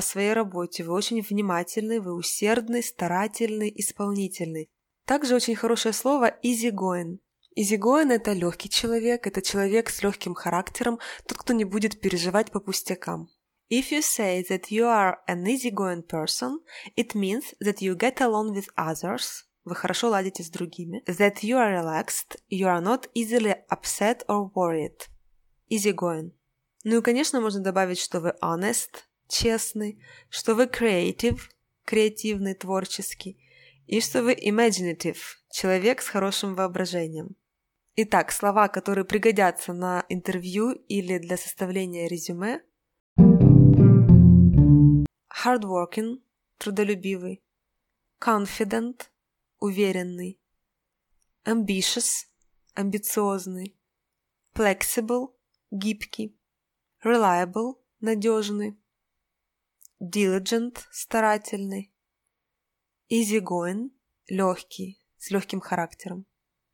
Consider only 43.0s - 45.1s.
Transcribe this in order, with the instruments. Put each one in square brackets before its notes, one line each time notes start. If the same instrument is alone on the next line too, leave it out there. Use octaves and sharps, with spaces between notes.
[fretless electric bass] F3 G3 A#3
A1 G2 C3
A#2 C#3 F3 G3
F2 B2 F3
C#2 D3